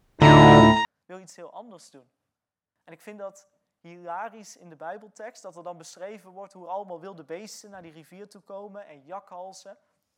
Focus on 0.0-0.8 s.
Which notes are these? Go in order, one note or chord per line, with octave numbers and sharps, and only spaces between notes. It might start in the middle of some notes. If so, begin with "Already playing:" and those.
D2 A2 D3 D#4 F4 A#5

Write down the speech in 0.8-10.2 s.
wil iets heel anders doen. En ik vind dat hilarisch in de Bijbeltekst, dat er dan beschreven wordt hoe allemaal wilde beesten naar die rivier toe komen en jakhalzen